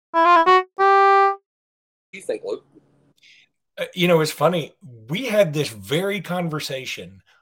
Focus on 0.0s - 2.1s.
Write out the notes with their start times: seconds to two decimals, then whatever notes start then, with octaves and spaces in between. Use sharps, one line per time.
0.15 E4
0.25 F4
0.36 E4
0.47 F#4
0.79 G4